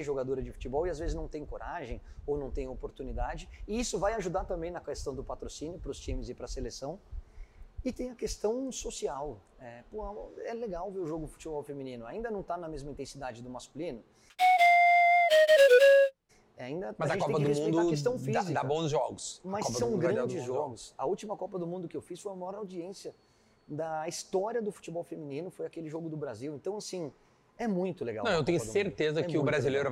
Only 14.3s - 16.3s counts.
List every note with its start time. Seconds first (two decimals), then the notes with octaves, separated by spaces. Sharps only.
14.40 F#5
14.58 F5
15.30 D#5
15.48 D#5
15.58 C#5
15.69 B4
15.80 C#5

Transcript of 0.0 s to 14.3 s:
jogadora de futebol e às vezes não tem coragem ou não tem oportunidade. E isso vai ajudar também na questão do patrocínio para os times e para a seleção. E tem a questão social. É, pô, é legal ver o jogo de futebol feminino. Ainda não está na mesma intensidade do masculino.